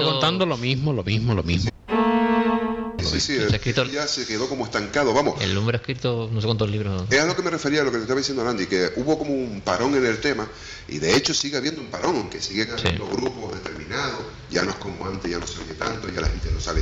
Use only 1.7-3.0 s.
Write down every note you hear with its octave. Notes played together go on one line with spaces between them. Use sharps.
A3 A#3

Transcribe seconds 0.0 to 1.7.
escrito- contando lo mismo, lo mismo, lo mismo.